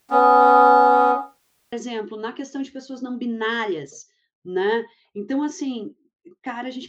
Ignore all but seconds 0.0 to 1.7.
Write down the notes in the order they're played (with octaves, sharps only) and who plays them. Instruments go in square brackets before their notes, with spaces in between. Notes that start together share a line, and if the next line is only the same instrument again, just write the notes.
[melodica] B3 C#4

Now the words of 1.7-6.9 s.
exemplo, na questão de pessoas não binárias, né? Então, assim, cara, a gente